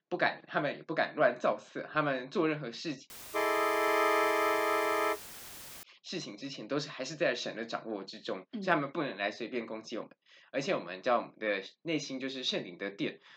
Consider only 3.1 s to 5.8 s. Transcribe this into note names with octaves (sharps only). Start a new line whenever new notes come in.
E4 G#4 A4 D#5 C6 D6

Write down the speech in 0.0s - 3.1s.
不敢，他们也不敢乱造色。他们做任何事